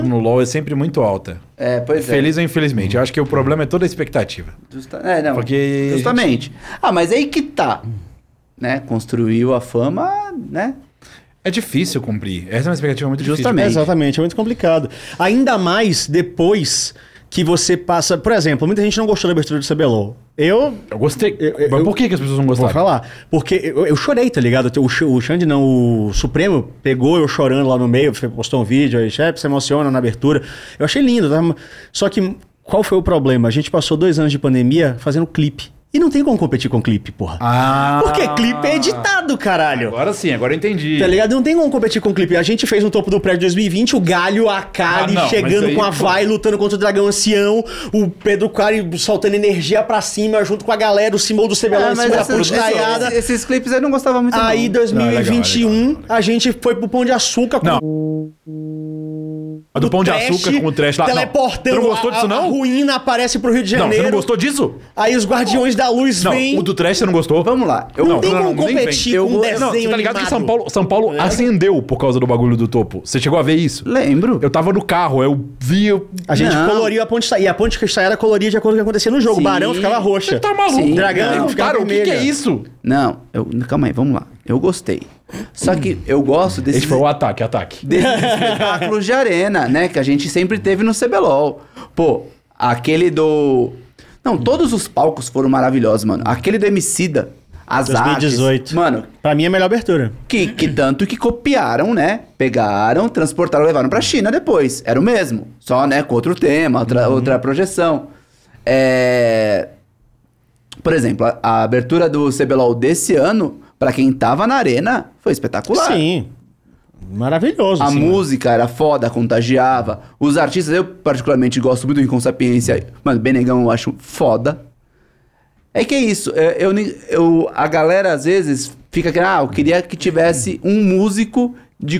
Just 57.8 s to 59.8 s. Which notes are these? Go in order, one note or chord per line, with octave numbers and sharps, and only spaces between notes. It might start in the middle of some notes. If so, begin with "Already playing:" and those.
Already playing: D#3
D#3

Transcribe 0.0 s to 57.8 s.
no LoL é sempre muito alta. É, pois é. Feliz ou infelizmente. Eu acho que o problema é toda a expectativa. Justa- É, não. Porque- Justamente. Ah, mas aí que tá. Né? Construiu a fama, né? É difícil cumprir. Essa é uma expectativa muito Justamente. difícil. Exatamente, é muito complicado. Ainda mais depois que você passa. Por exemplo, muita gente não gostou da abertura do CBLOL. Eu. Eu gostei. Eu- eu- Mas por que, que as pessoas não Vou gostaram? falar. Porque eu, eu chorei, tá ligado? O, o Xande, não, o Supremo pegou eu chorando lá no meio, postou um vídeo aí, chefe, se emociona na abertura. Eu achei lindo, tá? Só que qual foi o problema? A gente passou dois anos de pandemia fazendo clipe. E não tem como competir com clipe, porra. Ah. Porque clipe é editado, caralho. Agora sim, agora eu entendi. Tá ligado? Não tem como competir com clipe. A gente fez no topo do prédio 2020 o Galho, a Kali Ah, não, chegando aí, com a pô. Vai, lutando contra o dragão ancião, o Pedro Kali soltando energia pra cima junto com a galera, o Simão do CBLOL Ah, em cima da esses, esses, esses clipes eu não gostava muito Aí, não. 2021, Não, é legal, é legal, a gente foi pro Pão de Açúcar com Não,